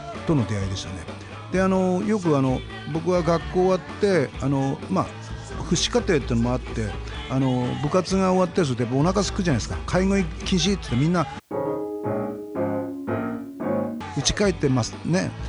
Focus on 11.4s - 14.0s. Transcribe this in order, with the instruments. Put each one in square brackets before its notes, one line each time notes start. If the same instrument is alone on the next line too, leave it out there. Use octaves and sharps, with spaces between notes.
[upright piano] F1 F2 D#3 C#4 [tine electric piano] G#4
[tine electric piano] D#4 G#4
[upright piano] A#1 A#2 G#3 C#4
[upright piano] G#1 G#2 F3 [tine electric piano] C#4 F4
[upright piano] A#1 A#2 A#3
[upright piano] G#1 G#2 D#3 C#4 [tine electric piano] A#3 D#4